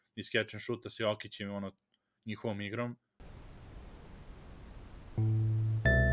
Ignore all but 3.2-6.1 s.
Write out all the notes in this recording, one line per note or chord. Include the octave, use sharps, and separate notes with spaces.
A2
C2 B2 E5 A6